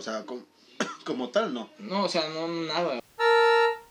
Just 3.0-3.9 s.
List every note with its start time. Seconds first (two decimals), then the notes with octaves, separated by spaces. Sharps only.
3.20 A#4 A5 A#5 E6